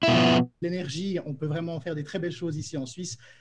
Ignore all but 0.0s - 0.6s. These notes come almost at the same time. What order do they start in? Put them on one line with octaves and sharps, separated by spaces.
E4 B2 F3 B3